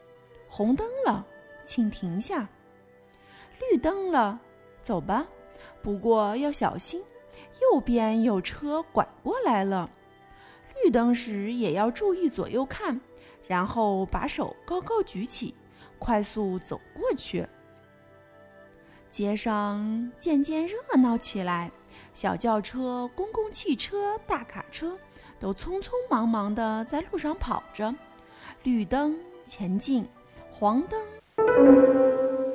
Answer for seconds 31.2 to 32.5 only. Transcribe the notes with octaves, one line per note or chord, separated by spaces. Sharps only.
A4
B4
C#4
C4